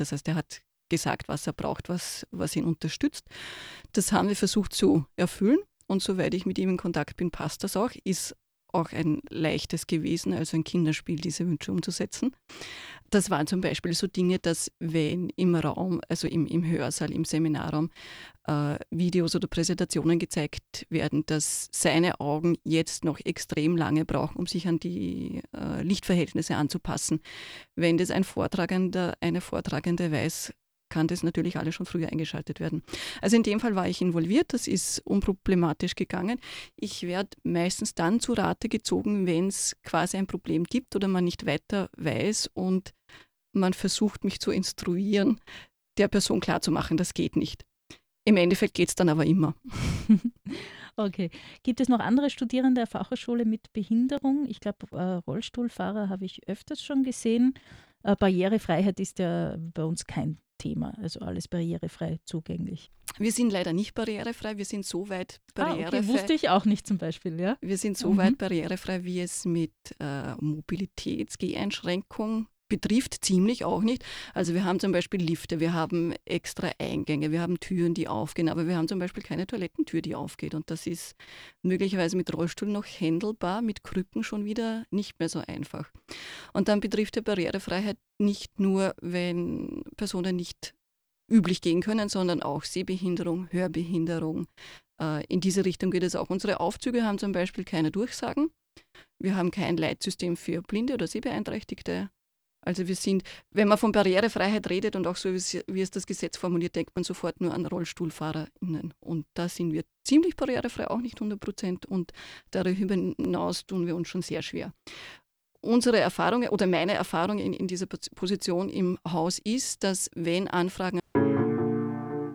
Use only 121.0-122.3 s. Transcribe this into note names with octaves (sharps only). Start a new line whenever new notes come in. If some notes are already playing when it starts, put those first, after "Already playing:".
A2 C#3
A#2 D3
A#2 D3
D3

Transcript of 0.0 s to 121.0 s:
Das heißt, er hat gesagt, was er braucht, was, was ihn unterstützt. Das haben wir versucht zu erfüllen und soweit ich mit ihm in Kontakt bin, passt das auch. Ist auch ein leichtes gewesen, also ein Kinderspiel, diese Wünsche umzusetzen. Das waren zum Beispiel so Dinge, dass wenn im Raum, also im, im Hörsaal, im Seminarraum, äh, Videos oder Präsentationen gezeigt werden, dass seine Augen jetzt noch extrem lange brauchen, um sich an die äh, Lichtverhältnisse anzupassen. Wenn das ein Vortragender, eine Vortragende weiß, kann das natürlich alles schon früher eingeschaltet werden. Also in dem Fall war ich involviert, das ist unproblematisch gegangen. Ich werde meistens dann zu Rate gezogen, wenn es quasi ein Problem gibt oder man nicht weiter weiß und man versucht mich zu instruieren, der Person klarzumachen, das geht nicht. Im Endeffekt geht es dann aber immer. Okay. Gibt es noch andere Studierende der Fachhochschule mit Behinderung? Ich glaube, äh, Rollstuhlfahrer habe ich öfters schon gesehen. Äh, Barrierefreiheit ist ja bei uns kein Thema, also alles barrierefrei zugänglich. Wir sind leider nicht barrierefrei, wir sind so weit barrierefrei. Ah, okay. Wusste ich auch nicht zum Beispiel, ja. Wir sind so mhm. weit barrierefrei, wie es mit äh, Mobilitätsgeheinschränkung betrifft ziemlich auch nicht. Also wir haben zum Beispiel Lifte, wir haben extra Eingänge, wir haben Türen, die aufgehen, aber wir haben zum Beispiel keine Toilettentür, die aufgeht. Und das ist möglicherweise mit Rollstuhl noch händelbar, mit Krücken schon wieder nicht mehr so einfach. Und dann betrifft die Barrierefreiheit nicht nur, wenn Personen nicht üblich gehen können, sondern auch Sehbehinderung, Hörbehinderung. Äh, in diese Richtung geht es auch. Unsere Aufzüge haben zum Beispiel keine Durchsagen. Wir haben kein Leitsystem für Blinde oder Sehbeeinträchtigte. Also wir sind, wenn man von Barrierefreiheit redet und auch so, wie es das Gesetz formuliert, denkt man sofort nur an RollstuhlfahrerInnen. Und da sind wir ziemlich barrierefrei, auch nicht 100 Prozent. Und darüber hinaus tun wir uns schon sehr schwer. Unsere Erfahrung oder meine Erfahrung in, in dieser Position im Haus ist, dass wenn Anfragen